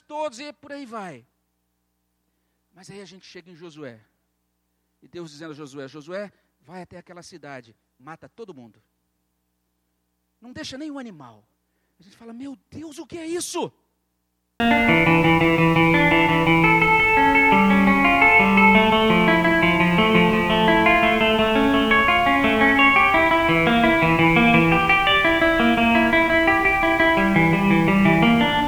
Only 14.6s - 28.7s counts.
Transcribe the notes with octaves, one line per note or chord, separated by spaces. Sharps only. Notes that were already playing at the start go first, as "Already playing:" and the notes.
Already playing: A#3
D4
E3
E3
E3
E3
E3
E3
D4
E3
E3
E3
A4
A4
A4
C#4
A4
G3
C#4
C#4
F4
A4
G3
A4
A3
A3
F3
E4
E4
F3
F3
A3
F3
F3
A3
E4
F4
A3
A3
A3
C#4
A3
C#5
F4
C#4
A3
C#4
C#5
G4
E4
E4
E3
A#3
E4
E3
E3
A#3
E3
G4
G4
D5
E4
E4
A#3
A#3
E4
E4
E4
G4
G4
E4
E4
G3
E3
G3
E3
G3
E3
A#3
D4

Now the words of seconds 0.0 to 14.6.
todos, e por aí vai. Mas aí a gente chega em Josué, e Deus dizendo a Josué: Josué, vai até aquela cidade, mata todo mundo. Não deixa nenhum animal. A gente fala: Meu Deus, o que é isso?